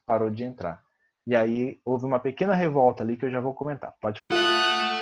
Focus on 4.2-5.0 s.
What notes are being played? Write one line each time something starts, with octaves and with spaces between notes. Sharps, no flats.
F4 A4 E5 F#5 D#6 F#6